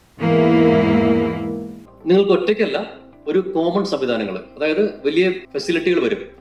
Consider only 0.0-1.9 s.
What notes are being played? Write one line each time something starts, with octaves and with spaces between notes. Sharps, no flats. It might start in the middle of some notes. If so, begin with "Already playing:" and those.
E2 G#2 E3 A#3 E4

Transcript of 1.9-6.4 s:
നിങ്ങൾക്ക് ഒറ്റയ്ക്കല്ല ഒരു കോമൺ സംവിധാനങ്ങൾ അതായത് വലിയ ഫെസിലിറ്റികൾ വരും.